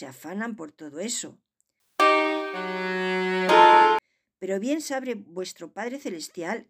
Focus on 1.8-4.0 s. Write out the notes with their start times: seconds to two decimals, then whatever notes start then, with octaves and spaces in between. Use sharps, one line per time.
2.00 D#4 G4
2.54 F#3
3.49 G#3 D#4 F4 A4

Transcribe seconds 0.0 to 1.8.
afanan por todo eso